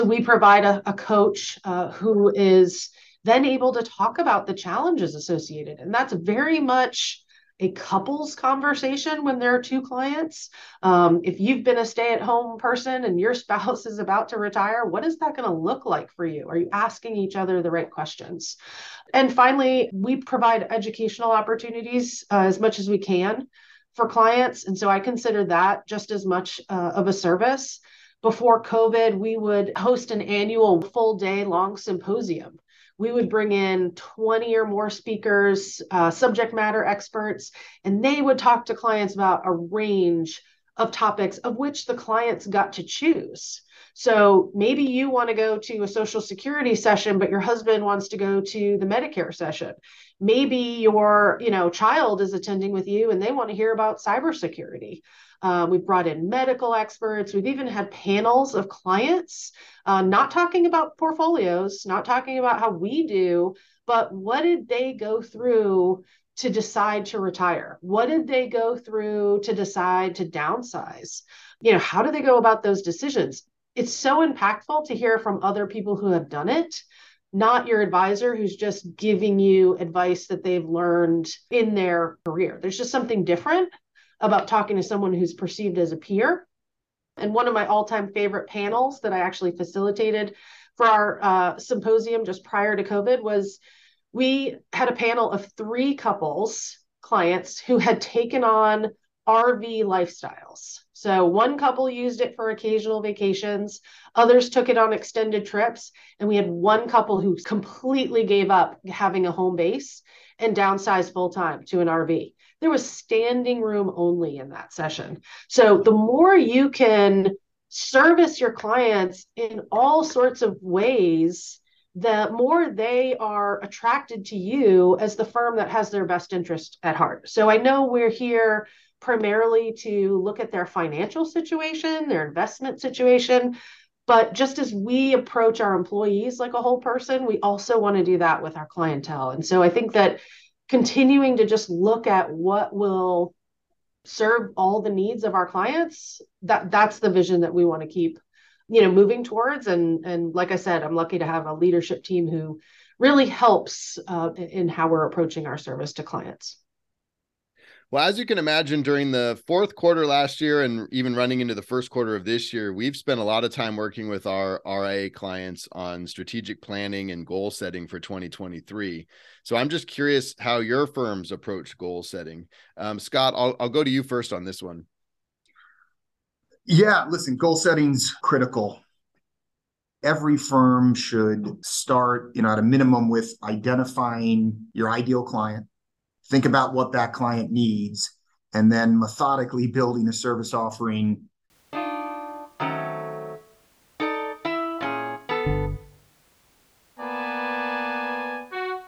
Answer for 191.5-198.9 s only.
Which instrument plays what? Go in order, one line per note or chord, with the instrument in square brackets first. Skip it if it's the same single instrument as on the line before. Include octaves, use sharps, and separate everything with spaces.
[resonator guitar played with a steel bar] D4 D#4 F4
D#3 F#3 A3 C4 C#4
D#4 A4 D5
E4 E5
A#2 C#4 G#4
B3 A4
[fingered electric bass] G1 D3
[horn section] A#3 B3 B4 D5 G#5 A5
F#4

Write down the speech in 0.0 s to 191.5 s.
we provide a, a coach uh, who is then able to talk about the challenges associated. And that's very much a couples conversation when there are two clients. Um, if you've been a stay at home person and your spouse is about to retire, what is that going to look like for you? Are you asking each other the right questions? And finally, we provide educational opportunities uh, as much as we can for clients. And so I consider that just as much uh, of a service. Before COVID, we would host an annual full day long symposium we would bring in 20 or more speakers, uh, subject matter experts, and they would talk to clients about a range of topics of which the clients got to choose. So maybe you want to go to a social security session, but your husband wants to go to the Medicare session. Maybe your, you know, child is attending with you and they want to hear about cybersecurity. Uh, we've brought in medical experts. We've even had panels of clients, uh, not talking about portfolios, not talking about how we do, but what did they go through to decide to retire? What did they go through to decide to downsize? You know, how do they go about those decisions? It's so impactful to hear from other people who have done it not your advisor who's just giving you advice that they've learned in their career. There's just something different about talking to someone who's perceived as a peer. And one of my all time favorite panels that I actually facilitated for our uh, symposium just prior to COVID was we had a panel of three couples, clients, who had taken on RV lifestyles. So one couple used it for occasional vacations, others took it on extended trips, and we had one couple who completely gave up having a home base and downsized full time to an RV there was standing room only in that session. So the more you can service your clients in all sorts of ways, the more they are attracted to you as the firm that has their best interest at heart. So I know we're here primarily to look at their financial situation, their investment situation. But just as we approach our employees like a whole person, we also want to do that with our clientele. And so I think that continuing to just look at what will serve all the needs of our clients that that's the vision that we want to keep you know moving towards and and like i said i'm lucky to have a leadership team who really helps uh, in how we're approaching our service to clients well, as you can imagine, during the fourth quarter last year and even running into the first quarter of this year, we've spent a lot of time working with our RIA clients on strategic planning and goal setting for 2023. So I'm just curious how your firms approach goal setting. Um, Scott, I'll, I'll go to you first on this one. Yeah, listen, goal setting's critical. Every firm should start, you know, at a minimum with identifying your ideal client think about what that client needs, and then methodically building a service offering